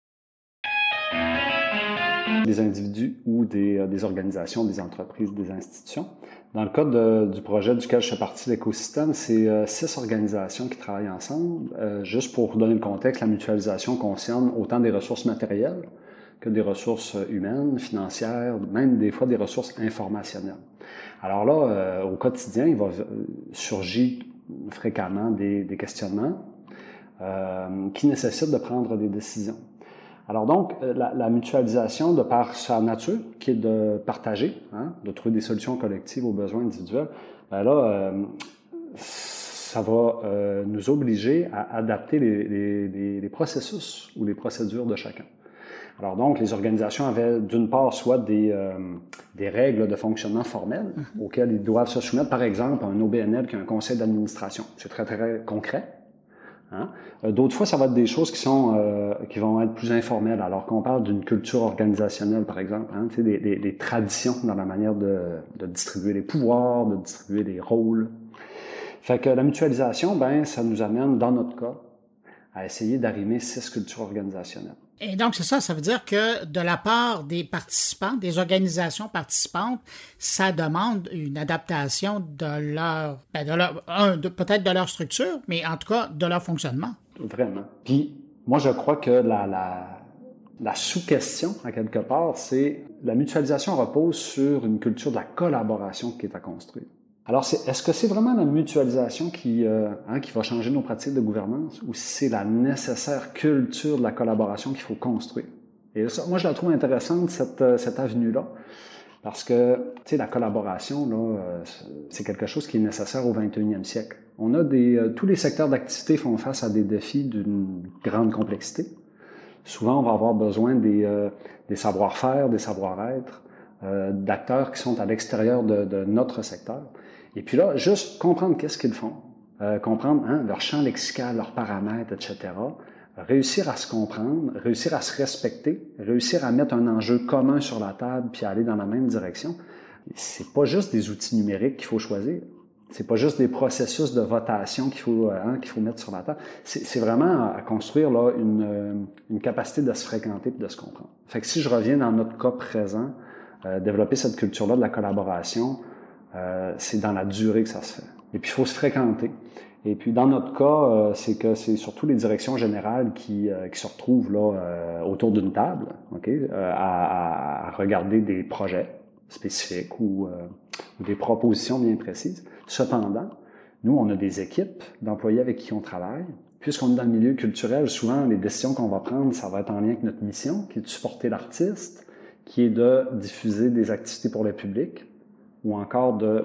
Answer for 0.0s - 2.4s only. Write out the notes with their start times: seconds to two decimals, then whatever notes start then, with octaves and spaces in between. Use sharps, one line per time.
0.66 G#5
0.93 D#5
1.13 E2
1.35 C#4
1.50 E4
1.73 G#3
1.97 F4
2.27 A3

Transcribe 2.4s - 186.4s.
des individus ou des, euh, des, organisations, des entreprises, des institutions. Dans le cas du projet duquel je fais partie, l'écosystème, c'est six organisations qui travaillent ensemble. juste pour vous donner le contexte, la mutualisation concerne autant des ressources matérielles que des ressources humaines, financières, même des fois des ressources informationnelles. Alors là, euh, au quotidien, il va euh, surgir fréquemment des, questionnements euh, qui nécessitent de prendre des décisions. Alors donc, la, mutualisation, de par sa nature, qui est de partager, hein, de trouver des solutions collectives aux besoins individuels, ben là, ça va nous obliger à adapter les processus ou les procédures de chacun. Alors donc, les organisations avaient d'une part soit des, euh, des règles de fonctionnement formelles mhm. auxquelles ils doivent se soumettre, par exemple, un OBNL qui a un conseil d'administration. C'est très, très concret. Hein? Euh, d'autres fois, ça va être des choses qui sont euh, qui vont être plus informelles. Alors qu'on parle d'une culture organisationnelle, par exemple, hein, des, des, des, traditions dans la manière de, de, distribuer les pouvoirs, de distribuer les rôles. Fait que la mutualisation, ben, ça nous amène, dans notre cas, à essayer d'arrimer six cultures organisationnelles. Et donc, c'est ça, ça veut dire que de la part des participants, des organisations participantes, ça demande une adaptation de leur, ben de leur peut-être de leur structure, mais en tout cas de leur fonctionnement. Vraiment. Puis, moi, je crois que la, la, la sous-question, à quelque part, c'est la mutualisation repose sur une culture de la collaboration qui est à construire. Alors, est-ce que c'est vraiment la mutualisation qui, euh, hein, qui va changer nos pratiques de gouvernance ou c'est la nécessaire culture de la collaboration qu'il faut construire? Et ça, moi, je la trouve intéressante, cette, euh, cette avenue-là, parce que, tu sais, la collaboration, euh, c'est quelque chose qui est nécessaire au 21e siècle. On a des, tous les secteurs d'activité font face à des défis d'une grande complexité. Souvent, on va avoir besoin des, des savoir-faire, des savoir-être, d'acteurs qui sont à l'extérieur de, de notre secteur. Et puis là, juste comprendre qu'est-ce qu'ils font, euh, comprendre hein, leur champ lexical, leurs paramètres, etc. Réussir à se comprendre, réussir à se respecter, réussir à mettre un enjeu commun sur la table puis aller dans la même direction. C'est pas juste des outils numériques qu'il faut choisir. C'est pas juste des processus de votation qu'il faut euh, hein, qu'il faut mettre sur la table. C'est vraiment à construire là une, euh, une capacité de se fréquenter et de se comprendre. Fait que si je reviens dans notre cas présent, euh, développer cette culture-là de la collaboration, euh, c'est dans la durée que ça se fait. Et puis, il faut se fréquenter. Et puis, dans notre cas, euh, c'est que c'est surtout les directions générales qui, euh, qui se retrouvent là autour d'une table, ok, à, à, regarder des projets spécifiques ou, ou, des propositions bien précises. Cependant, nous, on a des équipes d'employés avec qui on travaille. Puisqu'on est dans le milieu culturel, souvent, les décisions qu'on va prendre, ça va être en lien avec notre mission, qui est de supporter l'artiste, qui est de diffuser des activités pour le public, ou encore de